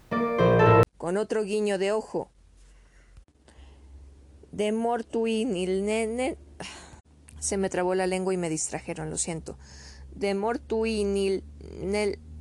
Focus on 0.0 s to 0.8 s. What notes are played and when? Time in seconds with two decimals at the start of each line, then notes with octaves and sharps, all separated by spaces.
0.11 A#3 D5
0.38 A#1 C5
0.59 A4
0.66 A2 A#4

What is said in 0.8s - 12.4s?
con otro guiño de ojo, de mortuin il nene se me trabó la lengua y me distrajeron, lo siento. De mortuinil nel